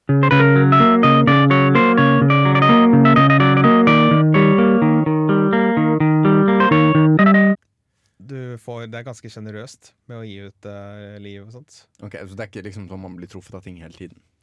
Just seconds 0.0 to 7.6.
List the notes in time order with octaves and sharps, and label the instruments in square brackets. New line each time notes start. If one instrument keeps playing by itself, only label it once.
[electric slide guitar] C#3
C5
C#3 B4
A#4
F#3
E5
A#3
C#3 D#5
C#3 D5
F#3 C#5
A#3 C5
C#3 C#5
C#3
D5
F#3
D5
D#5
A#3
C#3
E5
C#3 D#5
D#5
F#3 D5
D5
A#3 D#5
D#3 D5
D#3
G3 C#5
A#3
D#3
D#3
G3
A#3
D#3
D#3
G3
A#3
C5
D#3 C#5
D#3
G3 D#5
E5
D#5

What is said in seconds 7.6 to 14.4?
du får, det er ganske sjenerøst med å gi ut uh, liv og sånt. Ok, Så det er ikke liksom sånn man blir truffet av ting hele tiden?